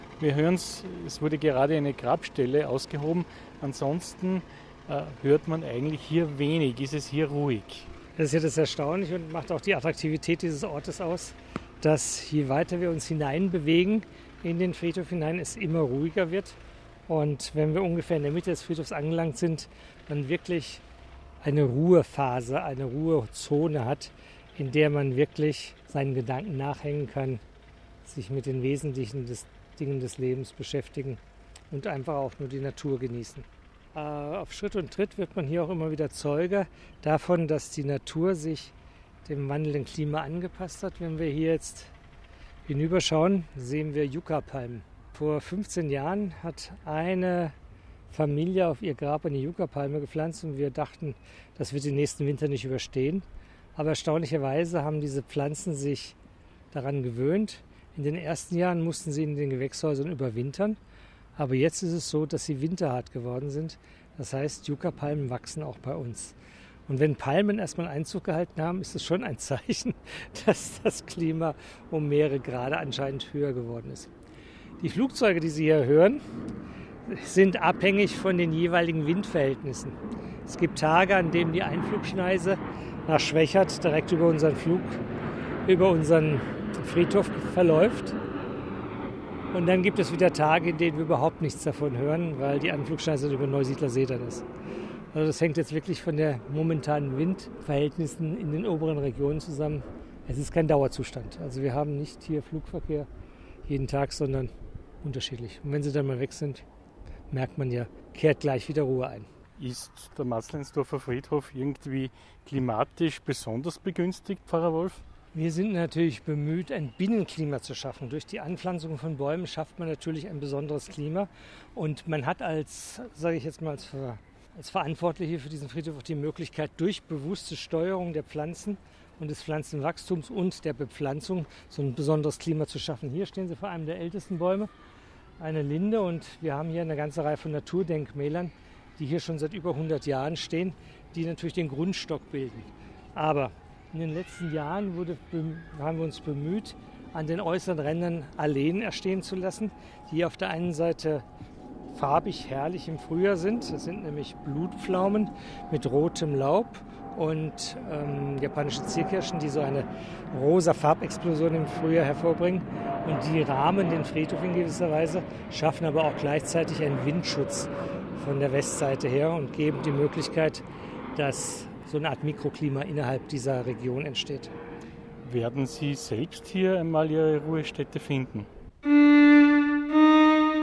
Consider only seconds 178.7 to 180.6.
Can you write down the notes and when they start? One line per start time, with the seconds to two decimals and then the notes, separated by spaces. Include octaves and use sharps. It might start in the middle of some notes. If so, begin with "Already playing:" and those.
178.86 D4
179.91 D#4